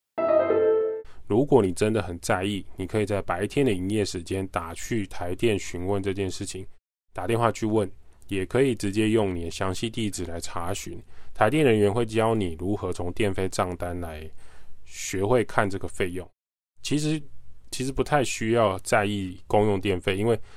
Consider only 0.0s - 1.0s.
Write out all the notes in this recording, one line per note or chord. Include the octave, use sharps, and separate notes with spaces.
E5
D#5
C5
A4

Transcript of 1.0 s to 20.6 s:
如果你真的很在意，你可以在白天的营业时间打去台电询问这件事情，打电话去问，也可以直接用你的详细地址来查询。台电人员会教你如何从电费账单来学会看这个费用。其实其实不太需要在意公用电费，因为